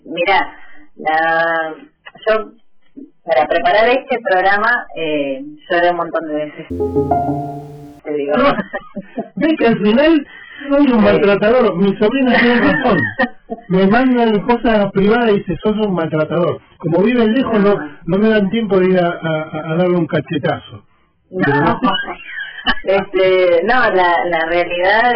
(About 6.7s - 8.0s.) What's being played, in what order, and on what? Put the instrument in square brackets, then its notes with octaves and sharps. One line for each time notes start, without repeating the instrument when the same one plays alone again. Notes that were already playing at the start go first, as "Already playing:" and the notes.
Already playing: [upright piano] F2
G#4
D3 G#4
F5
D3 F5